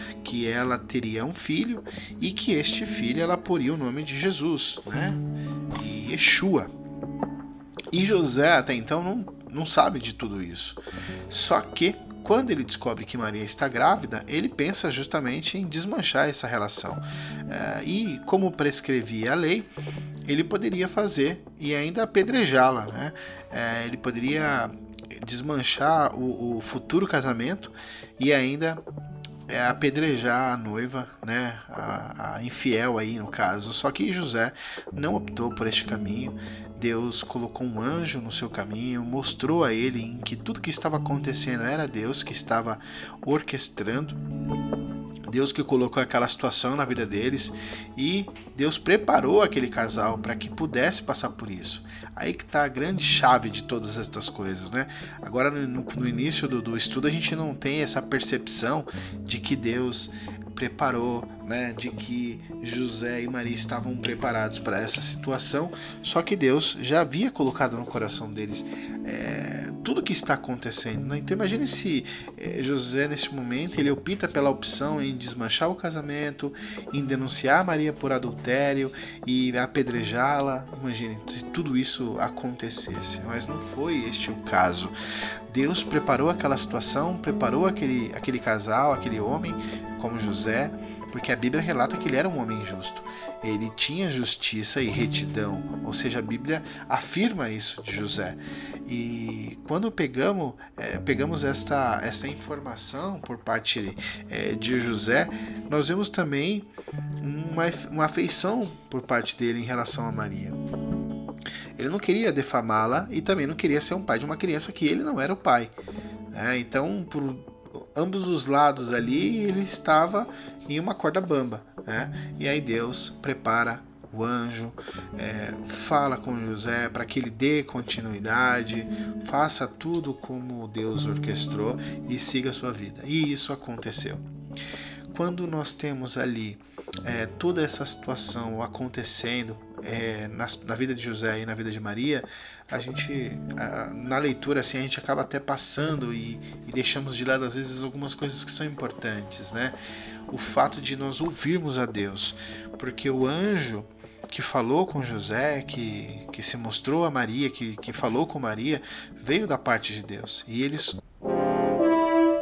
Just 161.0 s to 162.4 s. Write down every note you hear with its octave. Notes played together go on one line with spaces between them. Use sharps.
G2 C3 F3 G#3 C4 D4
E4 D5